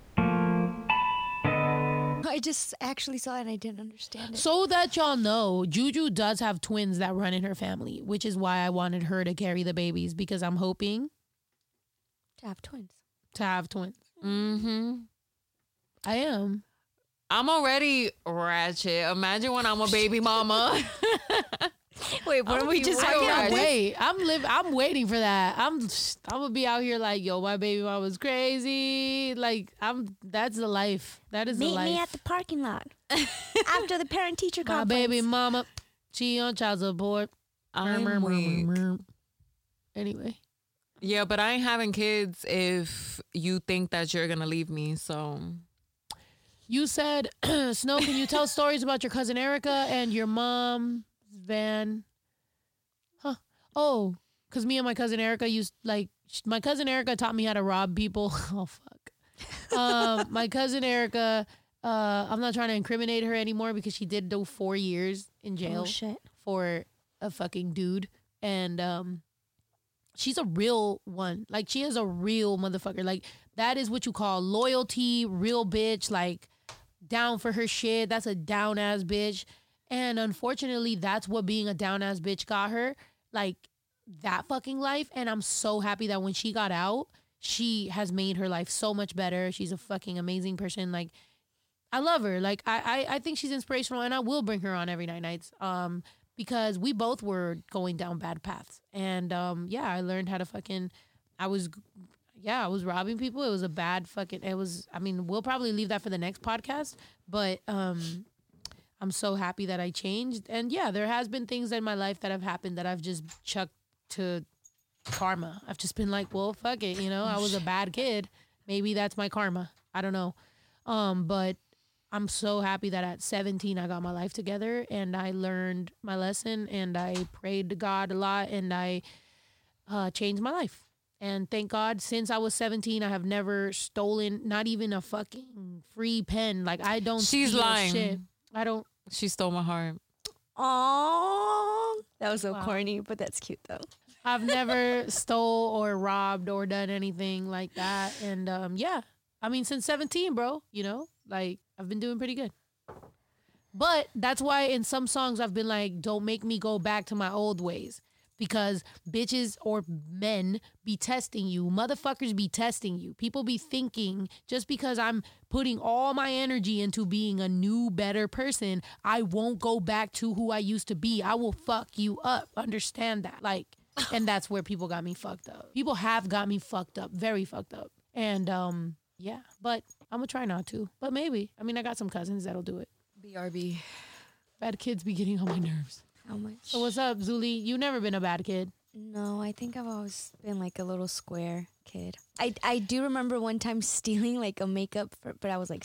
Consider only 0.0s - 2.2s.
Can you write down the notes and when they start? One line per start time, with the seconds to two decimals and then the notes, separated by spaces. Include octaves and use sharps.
0.18 F3 A3 A#3
0.90 A5 B5
1.45 D3 B3 A4 D#5